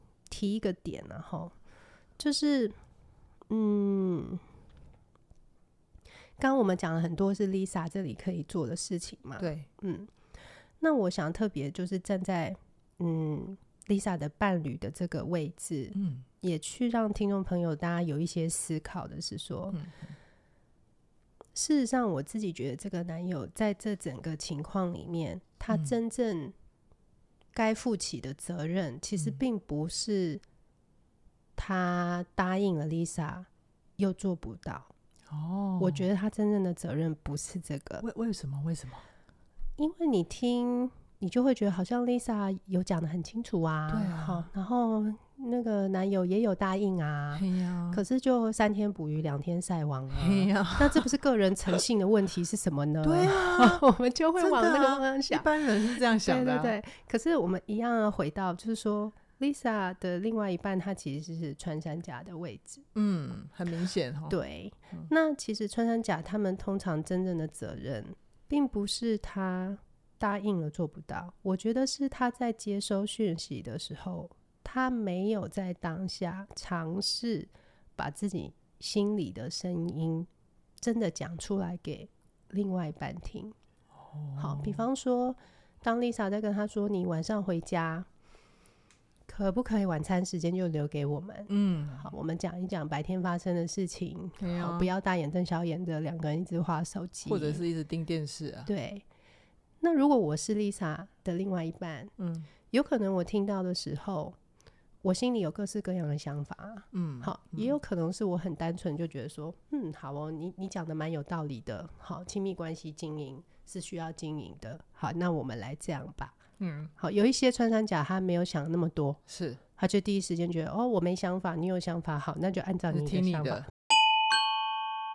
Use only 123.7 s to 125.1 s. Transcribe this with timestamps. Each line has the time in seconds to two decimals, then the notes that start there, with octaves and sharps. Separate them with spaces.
123.90 A5 D#7 F#7
124.31 C#6 G6 F#7 G7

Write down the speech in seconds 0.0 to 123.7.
提一个点啊，哈，就是嗯。刚刚我们讲了很多是 Lisa 这里可以做的事情嘛？对，嗯，那我想特别就是站在 嗯 Lisa 的伴侣的这个位置，嗯，也去让听众朋友大家有一些思考的是说，嗯，事实上我自己觉得这个男友在这整个情况里面，他真正该负起的责任，其实并不是 他答应了 Lisa 又做不到。哦，我觉得他真正的责任不是这个。为为什么？为什么？因为你听，你就会觉得好像 Lisa 有讲的很清楚啊，对啊。好，然后那个男友也有答应啊，可是就三天捕鱼两天晒网啊，哎呀，那这不是个人诚信的问题是什么呢？对啊， 我们就会往那个方向想。一般人是这样想的，对对对。可是我们一样要回到，就是说。Lisa 的另外一半，他其实是穿山甲的位置，嗯，很明显哈。对，嗯、那其实穿山甲他们通常真正的责任，并不是他答应了做不到，我觉得是他在接收讯息的时候，他没有在当下尝试把自己心里的声音真的讲出来给另外一半听。哦、好，比方说，当 Lisa 在跟他说：“你晚上回家。” 可不可以晚餐时间就留给我们？嗯，好，我们讲一讲白天发生的事情。好，不要大眼瞪小眼的两个人一直划手机，或者是一直盯电视啊。对。那如果我是 Lisa 的另外一半，嗯，有可能我听到的时候，我心里有各式各样的想法。嗯，好，也有可能是我很单纯就觉得说，嗯，好哦，你你讲的蛮有道理的。好，亲密关系经营是需要经营的。好，那我们来这样吧。嗯，好，有一些穿山甲他没有想那么多，是，他就第一时间觉得哦，我没想法，你有想法，好，那就按照你的想法。